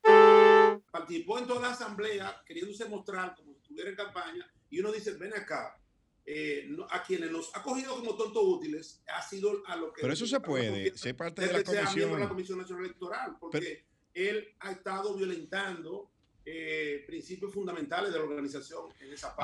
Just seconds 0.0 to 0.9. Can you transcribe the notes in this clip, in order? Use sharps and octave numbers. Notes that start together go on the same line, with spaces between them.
G#3 G4 A4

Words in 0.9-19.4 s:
Participó en toda la asamblea queriéndose mostrar como si estuviera en campaña y uno dice, ven acá, eh, a quienes nos ha cogido como tontos útiles ha sido a lo que... Pero eso se puede, ser parte de la comisión. la Comisión Nacional Electoral, porque él ha estado violentando eh, principios fundamentales de la organización en esa parte.